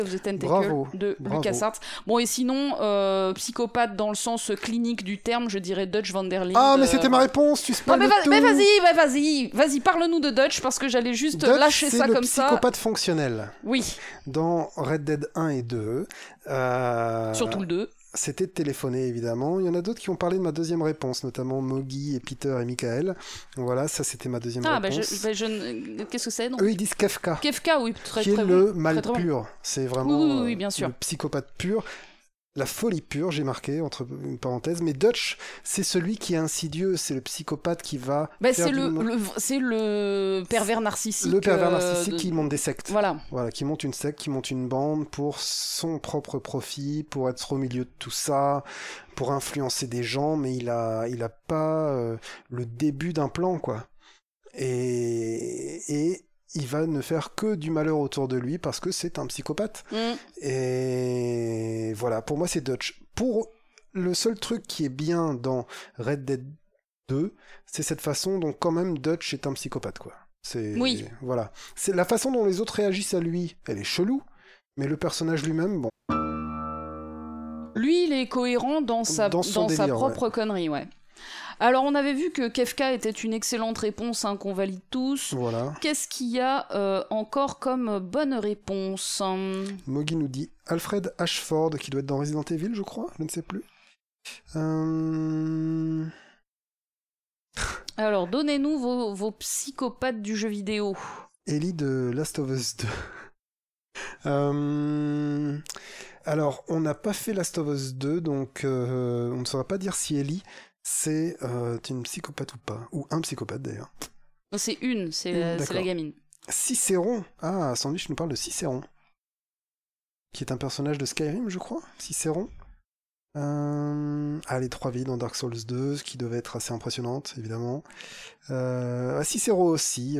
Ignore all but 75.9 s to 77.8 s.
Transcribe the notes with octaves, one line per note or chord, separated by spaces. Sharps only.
D#2 D6 E6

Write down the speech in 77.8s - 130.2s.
Lui, il est cohérent dans sa, Dans sa propre connerie, ouais. Alors, on avait vu que Kefka était une excellente réponse, hein, qu'on valide tous. Voilà. Qu'est-ce qu'il y a euh, encore comme bonne réponse Hum, Mogi nous dit Alfred Ashford qui doit être dans Resident Evil, je crois. Je ne sais plus. Euh... Alors, donnez-nous vos, vos psychopathes du jeu vidéo. Ellie de Last of Us 2. Euh, Alors, on n'a pas fait Last of Us 2, donc euh, on ne saura pas dire si Ellie c'est euh, une psychopathe ou pas? Ou un psychopathe d'ailleurs. Non, C'est une, c'est la, c'est d'accord. la gamine. Cicéron. Ah, Sandwich nous parle de Cicéron. Qui est un personnage de Skyrim, je crois. Cicéron. Euh... Ah, les trois vies dans Dark Souls 2, ce qui devait être assez impressionnante, évidemment. Euh... ah, Cicéro aussi,